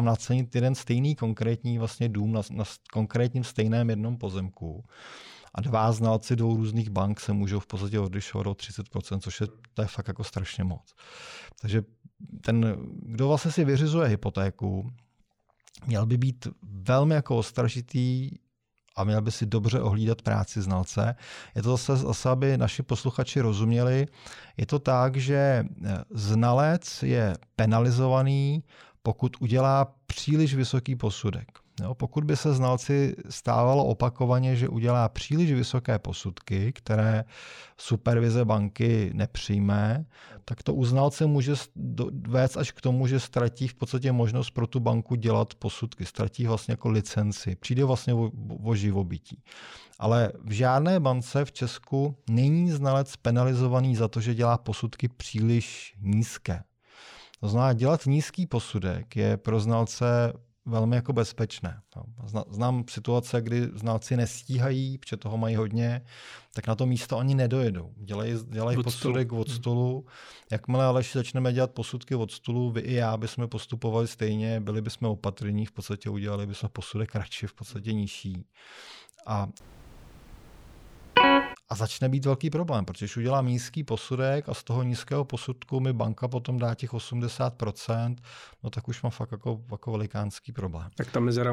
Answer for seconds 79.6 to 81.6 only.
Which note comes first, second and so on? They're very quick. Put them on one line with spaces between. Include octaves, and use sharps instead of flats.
B4 F#4 C#4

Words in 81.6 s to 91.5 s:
a začne být velký problém, protože když udělám nízký posudek a z toho nízkého posudku mi banka potom dá těch 80%, no tak už mám fakt jako, jako velikánský problém. Tak ta mezera